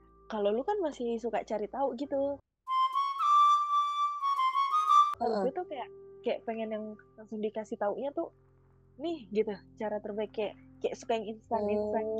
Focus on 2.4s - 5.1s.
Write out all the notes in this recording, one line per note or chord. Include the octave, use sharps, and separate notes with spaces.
C6
C#6
E6
D6
D6
C#6
C6
C#6
D#6
D6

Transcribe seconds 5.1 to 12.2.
Kalau uh gue tuh kayak kayak pengen yang langsung dikasih taunya tuh nih gitu cara terbaik kayak kayak suka yang instan instan hmm.